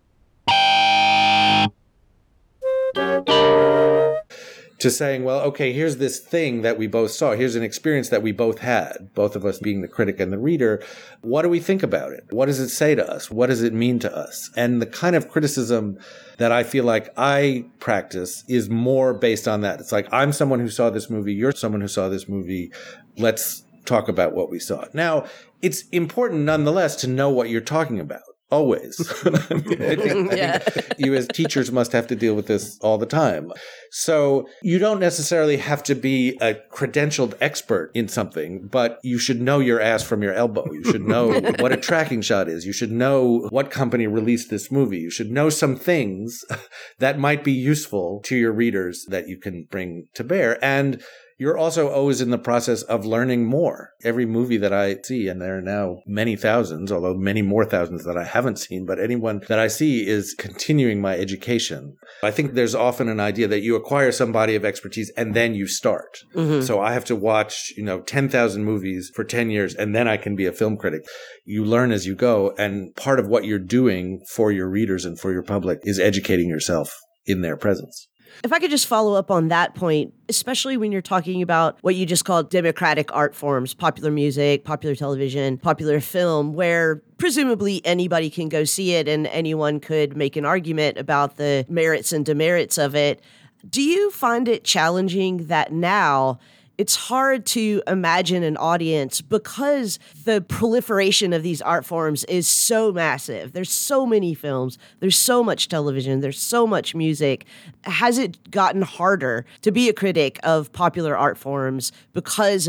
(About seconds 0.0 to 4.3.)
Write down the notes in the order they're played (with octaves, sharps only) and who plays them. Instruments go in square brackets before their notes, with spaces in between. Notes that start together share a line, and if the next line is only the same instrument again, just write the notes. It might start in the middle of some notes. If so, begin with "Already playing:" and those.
[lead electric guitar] G#2 G5
[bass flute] C5
[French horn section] F#2 C#4 [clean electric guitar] G4 [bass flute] C#5
[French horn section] C#3 A#4 [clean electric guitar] D4 G4 B5 [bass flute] D#5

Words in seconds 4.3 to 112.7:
to saying, well, okay, here's this thing that we both saw. Here's an experience that we both had, both of us being the critic and the reader. What do we think about it? What does it say to us? What does it mean to us? And the kind of criticism that I feel like I practice is more based on that. It's like, I'm someone who saw this movie. You're someone who saw this movie. Let's talk about what we saw. Now, it's important nonetheless to know what you're talking about. Always. I, mean, I, think, yeah. I think you as teachers must have to deal with this all the time. So you don't necessarily have to be a credentialed expert in something, but you should know your ass from your elbow. You should know what a tracking shot is. You should know what company released this movie. You should know some things that might be useful to your readers that you can bring to bear. And you're also always in the process of learning more. Every movie that I see, and there are now many thousands, although many more thousands that I haven't seen, but anyone that I see is continuing my education. I think there's often an idea that you acquire some body of expertise and then you start. Mm-hmm. So I have to watch, you know, 10,000 movies for 10 years and then I can be a film critic. You learn as you go. And part of what you're doing for your readers and for your public is educating yourself in their presence. If I could just follow up on that point, especially when you're talking about what you just called democratic art forms, popular music, popular television, popular film, where presumably anybody can go see it and anyone could make an argument about the merits and demerits of it. Do you find it challenging that now it's hard to imagine an audience because the proliferation of these art forms is so massive. There's so many films, there's so much television, there's so much music. Has it gotten harder to be a critic of popular art forms because